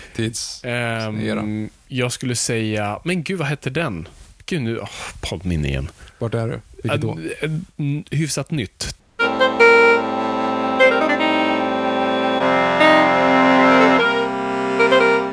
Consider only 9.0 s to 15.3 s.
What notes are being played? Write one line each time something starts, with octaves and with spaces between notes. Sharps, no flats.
A2 G3 C4 A#4
C5
A#4
A2 G3 C4 C5
A#4
D#4
D4
D#4
F2 C3 G3 C4
D#4
G4
A#4
A4
C3 G3 A#3 A#4
A#4
C5
A#4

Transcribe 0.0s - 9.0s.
tids Ehm, era. Jag skulle säga, men gud vad hette den? Gud nu, oh, poddminne igen. Vart är du? Vilket då? Hyfsat nytt.